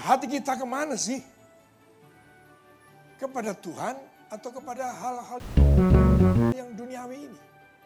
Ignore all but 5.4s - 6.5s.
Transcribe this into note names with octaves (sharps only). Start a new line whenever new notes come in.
C#2
F#3
C#2 A#2 F#3
F#2 F#3
A#2